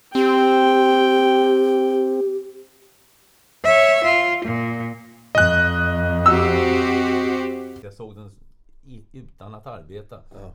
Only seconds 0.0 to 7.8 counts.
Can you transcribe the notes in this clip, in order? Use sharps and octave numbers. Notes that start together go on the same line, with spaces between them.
C4 G4 G5
C#5 E5
F4
A#2
F2 D#5 F#6
C4 F#4 G4 E6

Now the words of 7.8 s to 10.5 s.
Jag såg den i, utan att arbeta. Ja.